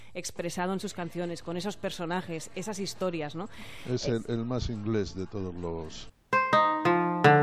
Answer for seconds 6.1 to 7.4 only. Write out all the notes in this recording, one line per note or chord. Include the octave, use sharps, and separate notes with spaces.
C5
D#4
F3
D3